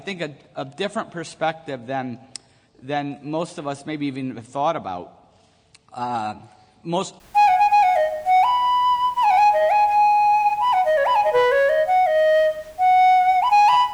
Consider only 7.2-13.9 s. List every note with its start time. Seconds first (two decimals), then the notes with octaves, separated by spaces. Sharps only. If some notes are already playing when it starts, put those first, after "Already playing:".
7.35 G#5
7.48 F#5
7.59 G#5
7.71 G#5
7.83 F#5
7.96 D#5
8.26 F#5
8.44 B5
9.16 B5
9.23 G#5
9.30 F#5
9.38 G#5
9.53 D#5
9.70 G#5
9.88 G#5
10.60 B5
10.73 F#5
10.85 D#5
10.97 C#5
11.06 B5
11.15 G#5
11.24 D#5
11.33 B4
11.52 C#5
11.69 D#5
11.87 F#5
12.06 D#5
12.79 F#5
13.43 B5
13.51 G#5
13.68 B5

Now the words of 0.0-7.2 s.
think a, a different perspective than, than most of us maybe even have thought about. Uh, most,